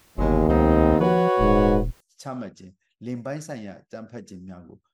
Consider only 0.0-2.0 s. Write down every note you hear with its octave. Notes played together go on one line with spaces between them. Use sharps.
G1 D#2 B2 F#3 G#3
C#2 B3 C4 D#4
F3 F#4 B4 C#5
D#1 G#2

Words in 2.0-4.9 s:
ချမှတ်ခြင်းလင်ပိုင်းဆိုင်ရာအကြံဖက်ခြင်းများကို